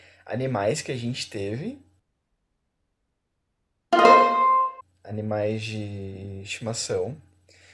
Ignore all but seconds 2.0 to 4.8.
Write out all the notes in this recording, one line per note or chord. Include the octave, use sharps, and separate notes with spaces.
F4
D#5
C5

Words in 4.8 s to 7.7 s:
animais de estimação,